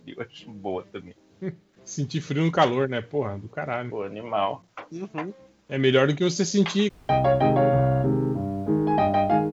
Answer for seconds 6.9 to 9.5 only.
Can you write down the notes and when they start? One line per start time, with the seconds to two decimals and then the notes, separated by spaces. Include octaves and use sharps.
7.09 C2 D#5 G5
7.24 C#5 F5
7.40 C3 D#3 G#3 D#5 G5
7.56 C#5 F5
7.73 C2
8.04 C3 D#3 G#3
8.35 G2
8.66 D#3 G#3
8.87 G#5
8.98 G2 D#5 G5
9.14 D#5 G5
9.29 D#3 G#3 F5 G#5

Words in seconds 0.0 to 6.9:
frio, acho boa também. Sentir frio no calor, né? Porra, do caralho. Pô, animal. Uhum. É melhor do que você sentir